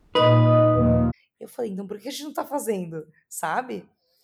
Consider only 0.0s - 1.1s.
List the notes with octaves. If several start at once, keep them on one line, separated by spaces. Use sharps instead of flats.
A#2 D#4 B4 D#5 D#6
D#2 A#2 F3